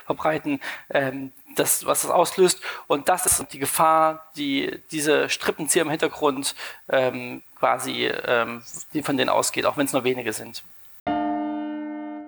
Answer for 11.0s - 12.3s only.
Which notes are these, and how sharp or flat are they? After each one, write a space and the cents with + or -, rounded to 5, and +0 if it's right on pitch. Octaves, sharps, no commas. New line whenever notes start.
A3 +0 D4 +45 F5 +15